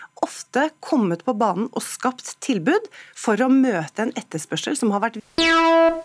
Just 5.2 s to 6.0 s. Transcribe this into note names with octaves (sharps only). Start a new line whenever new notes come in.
E4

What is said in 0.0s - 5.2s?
ofte kommet på banen og skapt tilbud for å møte en etterspørsel som har vært